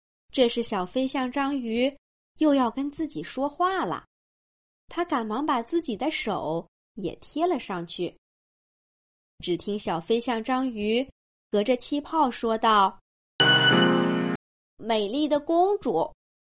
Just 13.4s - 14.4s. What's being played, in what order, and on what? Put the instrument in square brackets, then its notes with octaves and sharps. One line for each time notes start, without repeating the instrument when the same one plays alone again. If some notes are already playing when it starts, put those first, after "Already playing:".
Already playing: [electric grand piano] C2 C3 D#3 [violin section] F#6
[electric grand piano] A#2 F3 G#3 C4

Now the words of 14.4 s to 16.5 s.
：“美丽的公主，